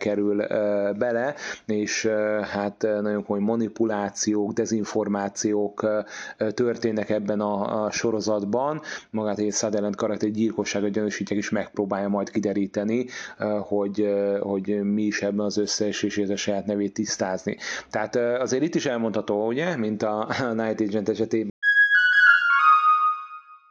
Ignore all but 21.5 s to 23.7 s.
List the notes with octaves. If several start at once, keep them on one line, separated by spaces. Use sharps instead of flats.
G#6
F#6
G#6
F#6
F6
C#6
D#6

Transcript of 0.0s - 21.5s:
kerül bele, és hát nagyon komoly manipulációk, dezinformációk történnek ebben a, a sorozatban. Magát egy Sutherland karakter gyilkosságot gyanúsítják, és megpróbálja majd kideríteni, hogy, hogy mi is ebben az összeesését a saját nevét tisztázni. Tehát azért itt is elmondható, ugye, mint a Night Agent esetében,